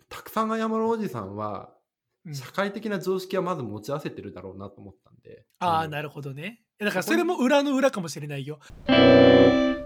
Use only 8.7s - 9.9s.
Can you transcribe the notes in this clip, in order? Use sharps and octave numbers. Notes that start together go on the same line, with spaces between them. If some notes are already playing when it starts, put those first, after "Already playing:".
F#2 B2 C4 E4 D5